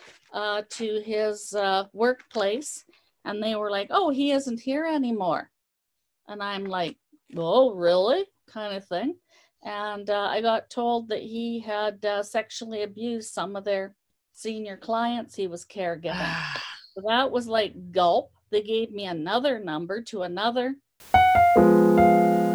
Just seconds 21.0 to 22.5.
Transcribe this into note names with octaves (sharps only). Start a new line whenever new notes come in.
F#5
F5
F3 G#3 B3
F5